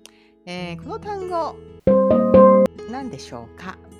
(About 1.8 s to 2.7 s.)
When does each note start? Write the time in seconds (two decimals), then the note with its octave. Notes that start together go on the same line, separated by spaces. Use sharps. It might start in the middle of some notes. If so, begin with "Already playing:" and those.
1.87 G3 C5
2.11 A#3 D#5
2.34 G3 C5